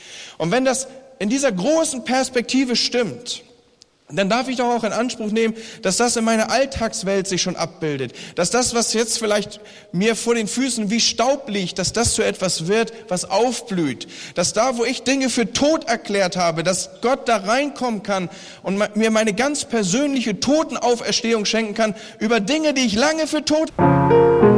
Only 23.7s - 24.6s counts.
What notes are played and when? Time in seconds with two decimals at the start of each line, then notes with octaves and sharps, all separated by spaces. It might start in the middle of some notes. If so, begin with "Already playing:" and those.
23.79 F2 C#3 F3
24.10 A#4
24.41 B2 G#3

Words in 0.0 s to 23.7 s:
Und wenn das in dieser großen Perspektive stimmt, dann darf ich doch auch in Anspruch nehmen, dass das in meiner Alltagswelt sich schon abbildet. Dass das, was jetzt vielleicht mir vor den Füßen wie Staub liegt, dass das zu etwas wird, was aufblüht. Dass da, wo ich Dinge für tot erklärt habe, dass Gott da reinkommen kann und mir meine ganz persönliche Totenauferstehung schenken kann über Dinge, die ich lange für tot